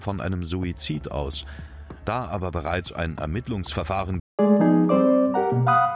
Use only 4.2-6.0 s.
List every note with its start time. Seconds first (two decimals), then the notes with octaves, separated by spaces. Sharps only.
4.39 G#3 A3 G#4 D5
4.59 F3 B3 D#4 G#4
4.89 G3 C4 C5 D5 D6
5.34 G4 A#4 F#5 A#5
5.52 B2 A#3
5.67 F5 F#5 B5 D#6 F#6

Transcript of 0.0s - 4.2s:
von einem Suizid aus. Da aber bereits ein Ermittlungsverfahren